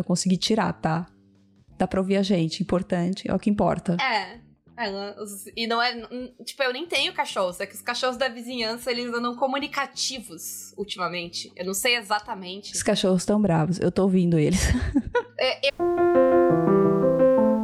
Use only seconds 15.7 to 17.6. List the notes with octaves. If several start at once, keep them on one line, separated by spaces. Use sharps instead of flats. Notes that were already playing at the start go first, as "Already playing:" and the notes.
F4
F4
C4
F4
E3
G3
E3
C4
C4
A3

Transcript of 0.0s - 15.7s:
não consegui tirar, tá? Dá pra ouvir a gente, importante, é o que importa. É, é, e não é. Tipo, eu nem tenho cachorros. É que os cachorros da vizinhança eles andam comunicativos ultimamente. Eu não sei exatamente. Os cachorros estão bravos. Eu tô ouvindo eles. É,